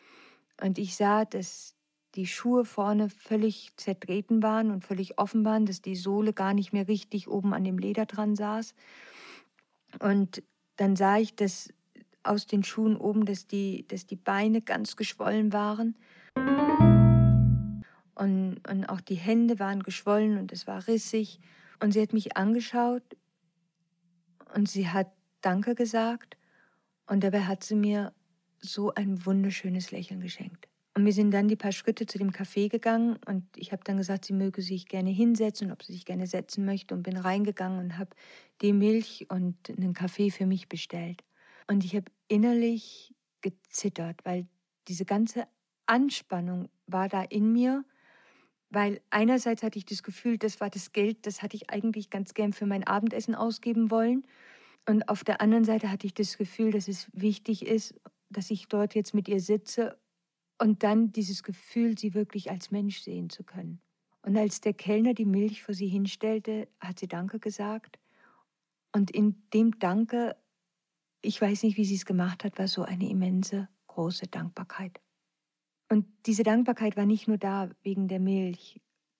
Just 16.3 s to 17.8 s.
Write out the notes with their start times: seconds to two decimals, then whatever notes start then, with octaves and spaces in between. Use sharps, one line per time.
16.36 C4
16.47 C#4
16.58 D4
16.69 D#4
16.80 B1 B2 G#3 E4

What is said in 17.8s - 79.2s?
und, und auch die Hände waren geschwollen und es war rissig. Und sie hat mich angeschaut und sie hat Danke gesagt und dabei hat sie mir so ein wunderschönes Lächeln geschenkt. Und wir sind dann die paar Schritte zu dem Café gegangen und ich habe dann gesagt, sie möge sich gerne hinsetzen, ob sie sich gerne setzen möchte und bin reingegangen und habe die Milch und einen Kaffee für mich bestellt. Und ich habe innerlich gezittert, weil diese ganze Anspannung war da in mir, weil einerseits hatte ich das Gefühl, das war das Geld, das hatte ich eigentlich ganz gern für mein Abendessen ausgeben wollen. Und auf der anderen Seite hatte ich das Gefühl, dass es wichtig ist, dass ich dort jetzt mit ihr sitze und dann dieses Gefühl, sie wirklich als Mensch sehen zu können. Und als der Kellner die Milch vor sie hinstellte, hat sie Danke gesagt. Und in dem Danke, ich weiß nicht, wie sie es gemacht hat, war so eine immense, große Dankbarkeit. Und diese Dankbarkeit war nicht nur da wegen der Milch,